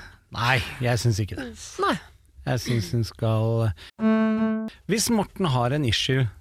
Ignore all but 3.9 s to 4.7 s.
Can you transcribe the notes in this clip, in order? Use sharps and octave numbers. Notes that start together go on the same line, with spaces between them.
A3